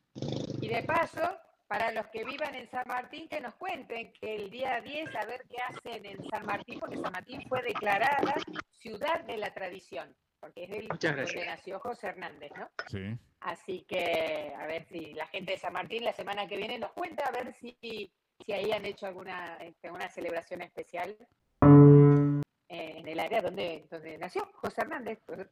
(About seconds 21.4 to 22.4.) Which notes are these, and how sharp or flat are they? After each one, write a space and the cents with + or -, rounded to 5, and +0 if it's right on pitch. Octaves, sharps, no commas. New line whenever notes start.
D3 -35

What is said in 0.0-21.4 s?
Y de paso, para los que vivan en San Martín, que nos cuenten que el día 10 a ver qué hacen en San Martín, porque San Martín fue declarada ciudad de la tradición porque es del donde nació José Hernández, ¿no? Sí. Así que a ver si la gente de San Martín la semana que viene nos cuenta, a ver si, si ahí han hecho alguna este, una celebración especial